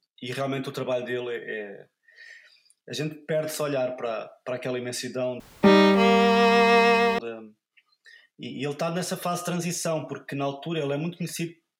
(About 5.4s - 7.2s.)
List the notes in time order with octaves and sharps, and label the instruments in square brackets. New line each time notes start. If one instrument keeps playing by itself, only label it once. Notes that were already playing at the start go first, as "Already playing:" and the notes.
[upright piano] G3 [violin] D#4
[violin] A#3